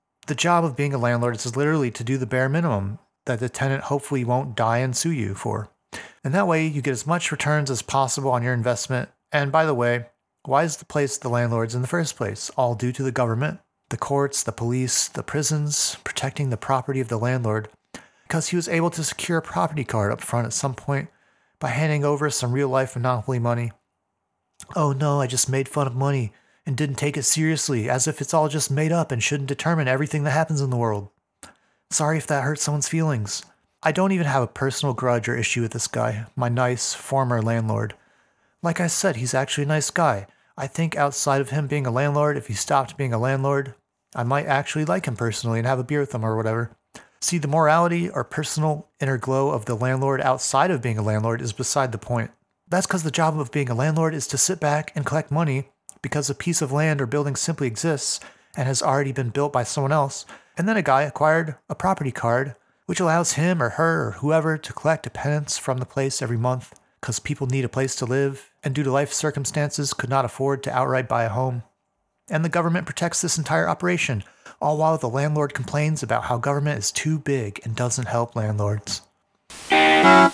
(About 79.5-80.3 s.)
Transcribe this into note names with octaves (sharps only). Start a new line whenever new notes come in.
D#4 G4
F#3 C#4 E4